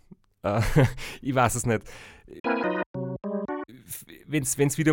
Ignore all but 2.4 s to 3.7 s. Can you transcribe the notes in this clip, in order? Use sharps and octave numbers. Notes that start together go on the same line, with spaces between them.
A#3 C4 E4 A#4 B4 G#5
F#3 D#4 F4 B4 D#5
C3 F#3
G3 G#3
D4 F#4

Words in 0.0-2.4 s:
Äh, ich weiß es nicht.